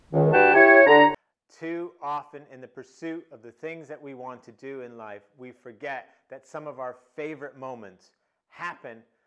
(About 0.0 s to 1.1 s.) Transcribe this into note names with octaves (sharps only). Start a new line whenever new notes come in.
C#2 D#3
G2 F#4 B4 G5 A5
E4 G4 C#5
D3 A#5